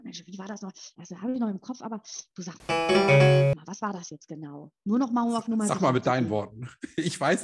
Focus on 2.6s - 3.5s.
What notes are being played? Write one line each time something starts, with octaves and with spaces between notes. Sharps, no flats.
E3
F#3
G3
C#3
F#3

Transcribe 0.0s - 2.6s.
Mensch, wie war das noch? Also habe ich noch im Kopf, aber du sag